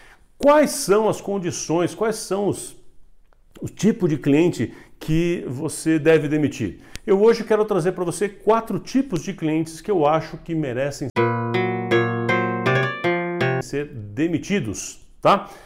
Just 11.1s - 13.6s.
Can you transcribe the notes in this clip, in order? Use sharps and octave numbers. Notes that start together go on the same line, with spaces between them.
A#2 B4
F#3
A#2 C#5
F#3 C5
C3 D5
C#5
D5
F3
C3 C#5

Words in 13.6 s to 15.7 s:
ser demitidos, tá?